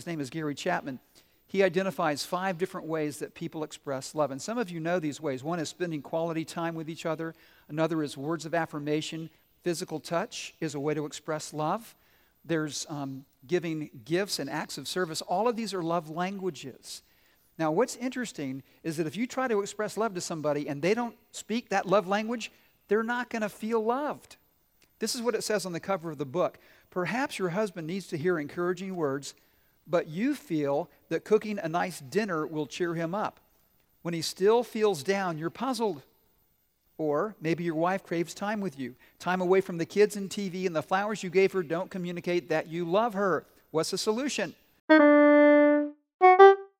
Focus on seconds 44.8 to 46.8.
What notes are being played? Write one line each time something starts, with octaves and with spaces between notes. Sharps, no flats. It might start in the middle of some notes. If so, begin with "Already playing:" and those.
D#4
D4
F#4
G4